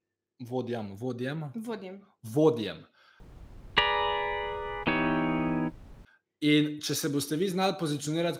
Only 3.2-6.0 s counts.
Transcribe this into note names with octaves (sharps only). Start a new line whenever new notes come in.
G#4 B4 D5 A#5
E3 B3 D#4 G4 C#5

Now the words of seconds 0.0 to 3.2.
vodjam, vodjem, Vodim. vodjem.